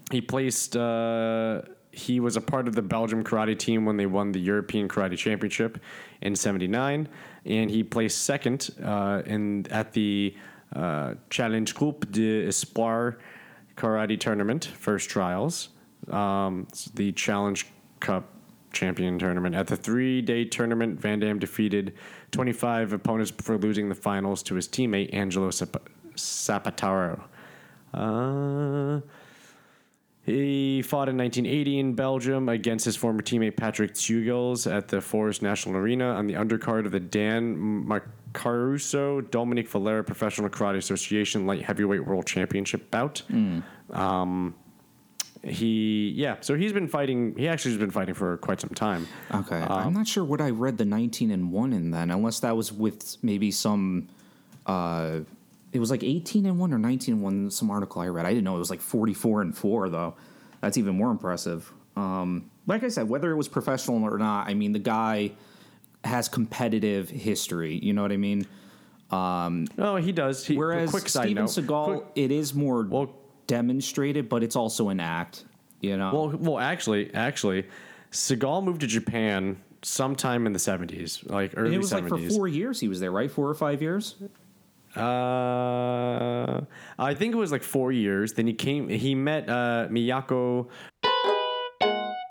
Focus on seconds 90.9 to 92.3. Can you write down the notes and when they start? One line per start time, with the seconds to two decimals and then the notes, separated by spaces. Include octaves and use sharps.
91.04 A4 B4 C5
91.24 G4 G#4 D#5
91.82 G#3 A#3 F4 F#5